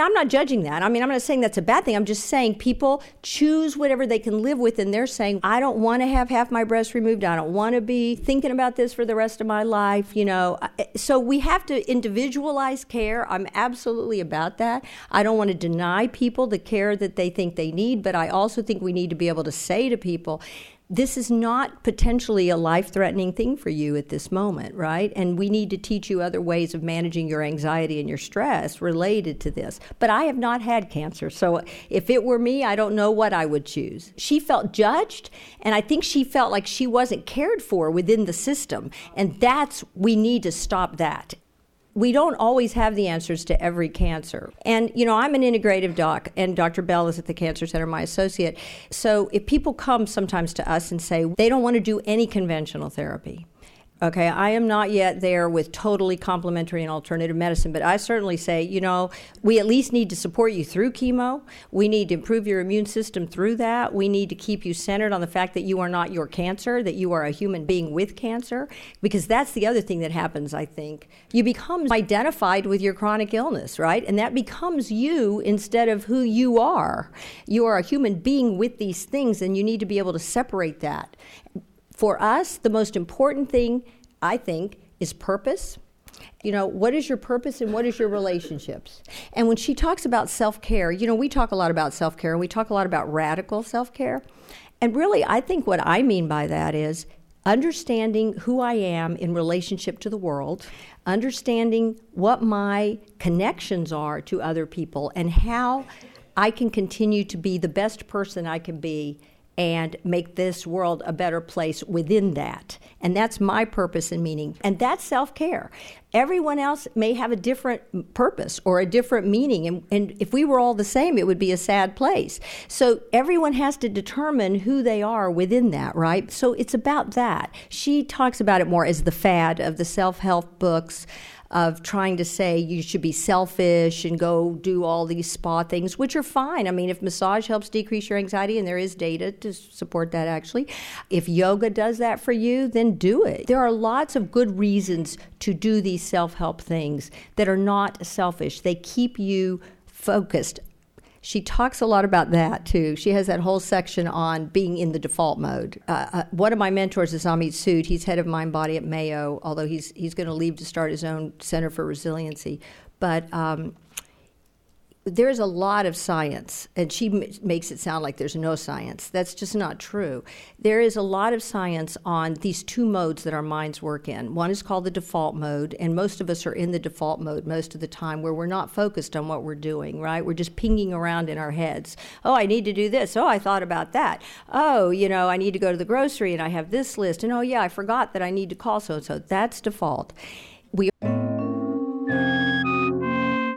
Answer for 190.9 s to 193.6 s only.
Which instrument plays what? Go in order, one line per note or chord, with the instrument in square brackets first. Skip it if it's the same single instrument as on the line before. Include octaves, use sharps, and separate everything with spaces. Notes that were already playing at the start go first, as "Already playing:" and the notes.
[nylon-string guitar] A2 A3 [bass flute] B3 [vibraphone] C4 D#5
[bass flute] C4 [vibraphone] C#4 A#4
[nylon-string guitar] F2 C3 [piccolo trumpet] G#6
[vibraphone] C#4 F#4 [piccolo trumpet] D#6
[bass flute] A#3 [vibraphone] C#4 [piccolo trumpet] C5